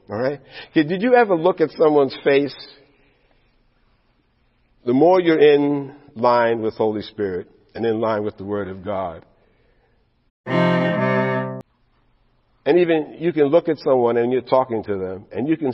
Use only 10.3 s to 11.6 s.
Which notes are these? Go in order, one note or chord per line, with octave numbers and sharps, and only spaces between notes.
C3 F3 C4 D#4
C3 G3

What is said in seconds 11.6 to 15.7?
and even you can look at someone and you're talking to them and you can